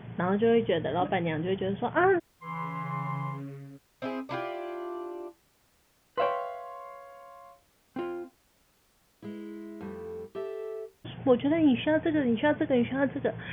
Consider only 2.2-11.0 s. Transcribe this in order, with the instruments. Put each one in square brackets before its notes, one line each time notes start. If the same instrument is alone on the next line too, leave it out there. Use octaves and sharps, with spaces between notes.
[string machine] C#3 [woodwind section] E3 C6
[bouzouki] C4 E4 G#4
D4 E4 F4 G4
[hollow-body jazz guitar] B4 E5 G5 [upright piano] C#5 F5 C6
[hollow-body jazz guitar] C4 F4
[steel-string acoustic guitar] G#3 E4
F2 G3 A3
G4 A4 E5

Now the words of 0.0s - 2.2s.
然后就会觉得老板娘就会觉得说啊，